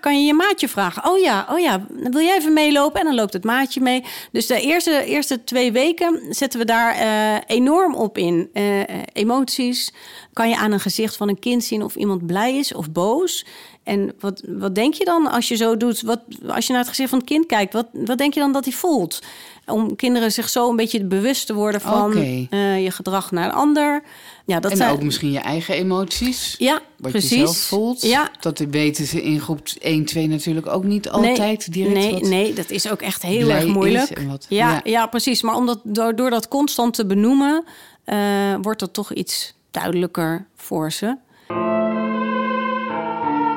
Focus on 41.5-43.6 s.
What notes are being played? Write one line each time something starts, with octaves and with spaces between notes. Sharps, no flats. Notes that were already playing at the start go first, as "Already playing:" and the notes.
Already playing: A2 F3 A3
E5
C5
E3 A#4
D3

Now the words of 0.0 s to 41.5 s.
Kan je je maatje vragen? Oh ja, oh ja, wil jij even meelopen? En dan loopt het maatje mee. Dus de eerste, eerste twee weken zetten we daar uh, enorm op in. emoties kan je aan een gezicht van een kind zien of iemand blij is of boos. En wat, wat denk je dan als je zo doet? Wat, als je naar het gezicht van het kind kijkt, wat, wat denk je dan dat hij voelt? Om kinderen zich zo een beetje bewust te worden van eh, je gedrag naar een ander. Ja, dat en zijn, ook misschien je eigen emoties. Ja, Wat precies. je zelf voelt. Ja. Dat weten ze in groep 1, 2 natuurlijk ook niet altijd direct. nee, nee, dat is ook echt heel erg moeilijk. wat- ja, ja. ja. precies. Maar omdat, door, door dat constant te benoemen, eh, wordt dat toch iets duidelijker voor ze.